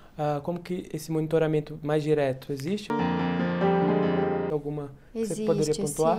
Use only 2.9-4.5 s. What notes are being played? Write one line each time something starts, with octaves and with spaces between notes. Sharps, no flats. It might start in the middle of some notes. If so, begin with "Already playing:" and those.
Already playing: D3 A#3 A#4
F2
F2
F3
F2 G3 G4
D3
G#3 G#4
F2
G3 G4
F2